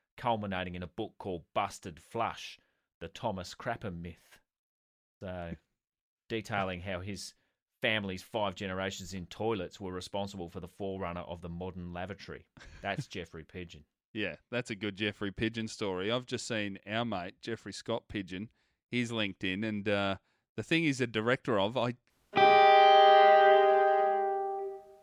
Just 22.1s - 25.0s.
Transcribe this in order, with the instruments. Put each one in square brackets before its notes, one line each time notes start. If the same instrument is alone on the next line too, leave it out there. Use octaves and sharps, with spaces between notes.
[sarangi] G#3 [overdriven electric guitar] G4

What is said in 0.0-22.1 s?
culminating in a book called Busted Flush, the Thomas Crapper myth. So, detailing how his family's five generations in toilets were responsible for the forerunner of the modern lavatory. That's Geoffrey Pigeon. Yeah, that's a good Geoffrey Pigeon story. I've just seen our mate, Geoffrey Scott Pigeon, his LinkedIn, and uh, the thing he's a director of, I,